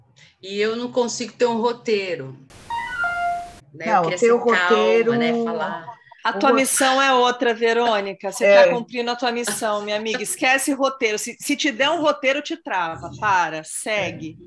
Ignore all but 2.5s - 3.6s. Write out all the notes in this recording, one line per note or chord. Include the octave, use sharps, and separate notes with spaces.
A#5
B5
F#6
F6
F5